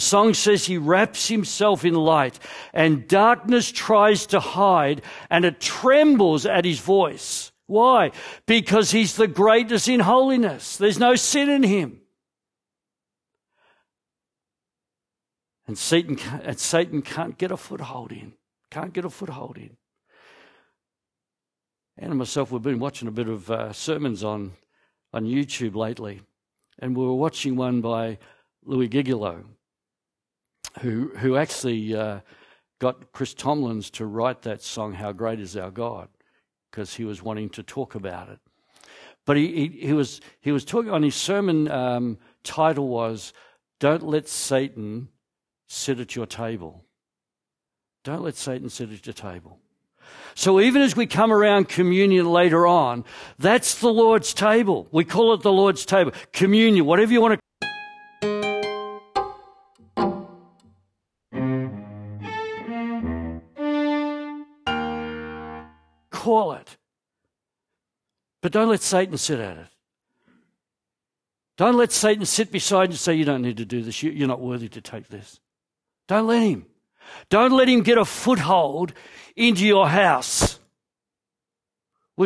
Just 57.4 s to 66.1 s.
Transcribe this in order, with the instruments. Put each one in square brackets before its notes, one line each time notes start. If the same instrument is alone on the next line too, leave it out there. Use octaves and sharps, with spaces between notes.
[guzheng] G#5
G#3
G5
C6
[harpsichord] G4 G#4 C5 C6
A#1 E2 E3 G3
[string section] C3
G#2
A4
A#3
E2
[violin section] D4
[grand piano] D#2 A#3 G5 F6 F7